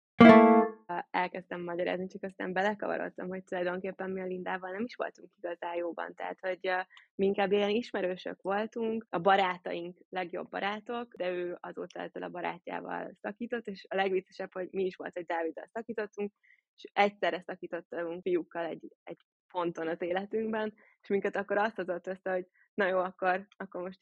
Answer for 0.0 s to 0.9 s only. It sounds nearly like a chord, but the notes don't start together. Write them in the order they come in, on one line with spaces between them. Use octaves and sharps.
A#3 E4 A3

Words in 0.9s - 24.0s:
elkezdtem magyarázni, csak aztán belekavarodtam, hogy tulajdonképpen mi a Lindával nem is voltunk igazán jóban, tehát hogy mi inkább ilyen ismerősök voltunk, a barátaink legjobb barátok, de ő azóta ezzel a barátjával szakított, és a legviccesebb, hogy mi is volt, hogy Dáviddal szakítottunk, és egyszerre szakítottunk fiúkkal egy, egy ponton az életünkben, és minket akkor azt hozott össze, hogy na jó, akkor, akkor most